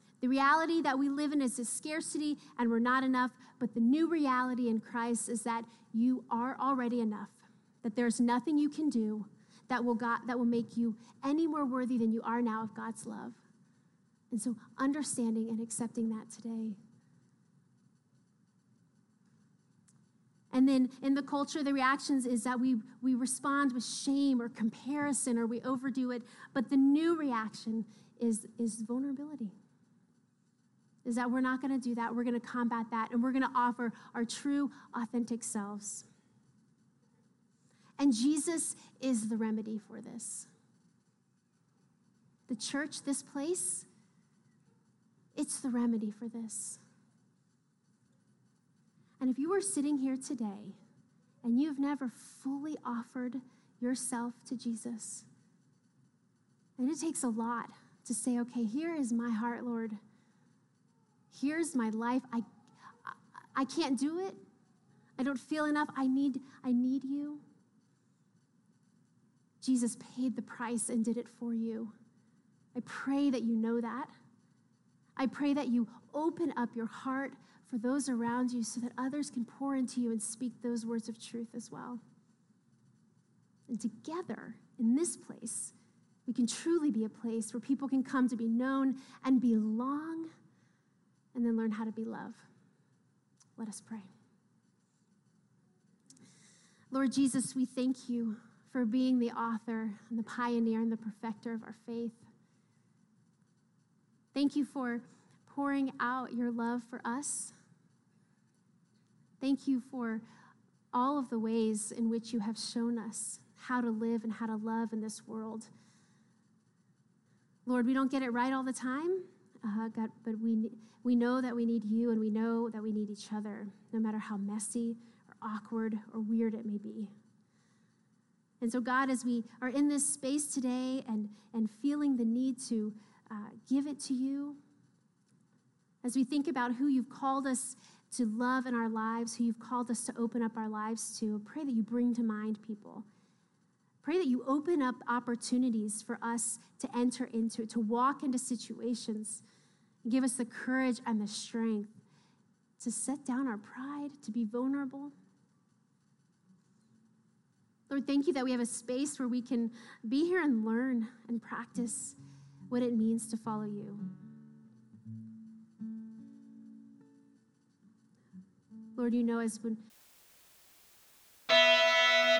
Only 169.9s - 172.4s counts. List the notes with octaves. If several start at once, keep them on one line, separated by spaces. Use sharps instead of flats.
B3 E5